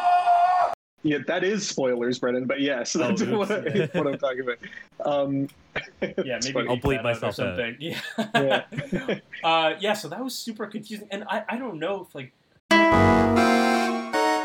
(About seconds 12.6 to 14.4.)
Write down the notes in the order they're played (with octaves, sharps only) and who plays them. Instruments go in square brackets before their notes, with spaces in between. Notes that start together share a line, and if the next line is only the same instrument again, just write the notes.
[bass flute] G#3 [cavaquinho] E4
[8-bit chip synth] G1 F#2 [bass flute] A#3 [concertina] F#4 G#4 B4
[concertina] C4 F5 E6 [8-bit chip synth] F4 F#4 G5
[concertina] C#6
[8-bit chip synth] D#4 F#5 [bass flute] A4 [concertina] C#5 A#5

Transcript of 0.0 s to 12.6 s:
Yeah, that is spoilers, Brennan. But yes, Oh, that's oops. what, I, what I'm talking about. Um, yeah, maybe. I'll bleep bleep out or myself out. something. Yeah. Yeah. uh, yeah. So that was super confusing, and I, I don't know if like